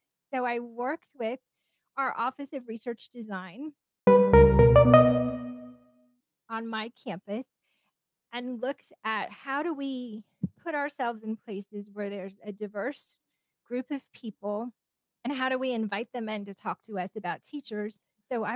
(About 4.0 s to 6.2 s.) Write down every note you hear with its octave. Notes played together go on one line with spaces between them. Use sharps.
G3 B4
C#2 A#4
B2 A#4
D5
B3
D#5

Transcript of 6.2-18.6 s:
on my campus and looked at how do we put ourselves in places where there's a diverse group of people and how do we invite them in to talk to us about teachers so i